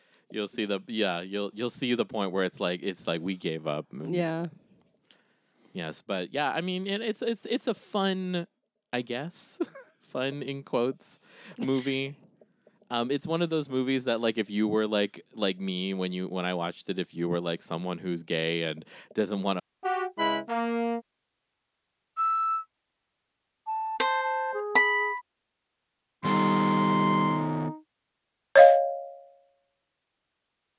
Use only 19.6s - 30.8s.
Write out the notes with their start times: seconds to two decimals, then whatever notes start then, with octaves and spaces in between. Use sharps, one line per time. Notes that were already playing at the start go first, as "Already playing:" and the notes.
19.83 F#4 G4
20.18 C#3 G#3 E4 B4 B5
20.48 A#3
22.17 E6
23.67 A5
24.00 C5 A5
24.23 A5
24.54 G#4
24.75 B5
26.24 D#3 G3 B3 D#4 A4 C6
28.56 C#5 D#5 F5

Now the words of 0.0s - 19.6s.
You'll see the yeah. You'll you'll see the point where it's like it's like we gave up. Mm. Yeah. Yes, but yeah, I mean, it, it's it's it's a fun, I guess, fun in quotes movie. Um, it's one of those movies that, like, if you were like like me when you when I watched it, if you were like someone who's gay and doesn't want